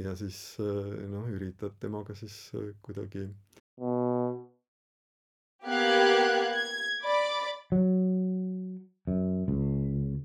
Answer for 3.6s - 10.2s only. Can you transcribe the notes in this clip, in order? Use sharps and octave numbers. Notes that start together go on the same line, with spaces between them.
B2
A#3 B3 G4 F5 F#6 G#6
G#6
D5 B5 D6
F#3
F#2
C#2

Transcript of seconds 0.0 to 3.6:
ja siis äh, noh, üritad temaga siis äh, kuidagi